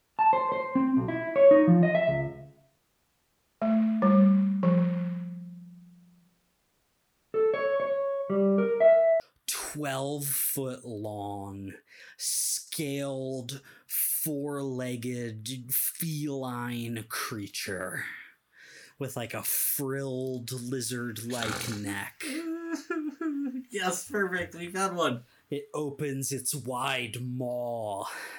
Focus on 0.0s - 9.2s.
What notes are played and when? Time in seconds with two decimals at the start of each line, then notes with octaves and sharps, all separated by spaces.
0.19 A5
0.33 C5
0.52 C5
0.75 C4
0.97 B1
1.08 E4
1.36 C#5
1.51 D#4
1.67 F3
1.83 D#5
1.95 E5
2.08 C#2
3.62 A3
4.02 G3
4.63 F3
7.34 A4
7.54 C#5
7.80 C#5
8.30 G3
8.58 A#4
8.80 E5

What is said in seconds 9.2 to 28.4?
12 foot long, scaled, four legged feline creature with like a frilled lizard like neck. yes, perfect. We found one. It opens its wide maw,